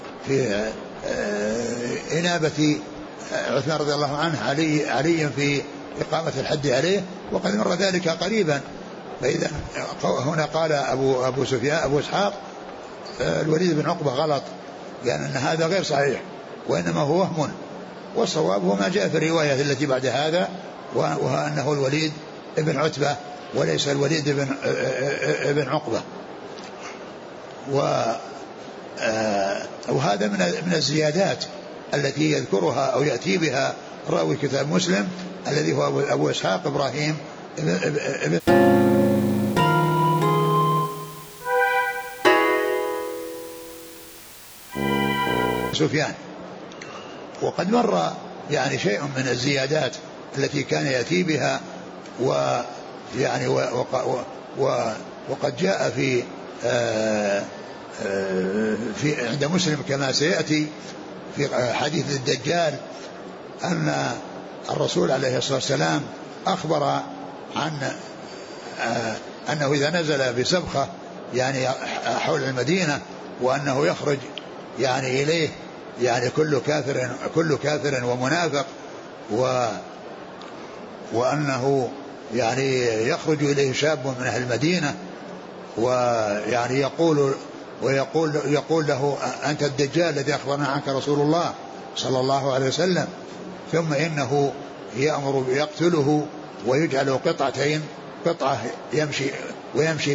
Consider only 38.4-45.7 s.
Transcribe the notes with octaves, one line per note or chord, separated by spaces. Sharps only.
G#2 C3 F3 C#4 C#5
D#3 F3 A#4 F5 B5
G#4 C6
B4 G5
E4 F#4 G#4 B4 C#5 D#5
C#2 A#4 G5 B5
B1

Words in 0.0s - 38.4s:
في إنابة عثمان رضي الله عنه علي علي في إقامة الحد عليه وقد مر ذلك قريبا. فإذا هنا قال أبو أبو سفيان أبو إسحاق الوليد بن عقبة غلط لأن أن هذا غير صحيح وإنما هو وهم والصواب هو ما جاء في الرواية التي بعد هذا وهو أنه الوليد ابن عتبة وليس الوليد ابن ابن عقبة. و آه، وهذا من من الزيادات. التي يذكرها أو يأتي بها راوي كتاب مسلم الذي هو ابو إسحاق إبراهيم ابن